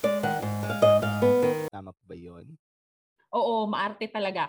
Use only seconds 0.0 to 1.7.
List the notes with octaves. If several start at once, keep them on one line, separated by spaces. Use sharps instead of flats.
G#3 D5
D#3 F#5
G#2
G#3
F5
G#2 D#5
G#2 F5
B3
D#3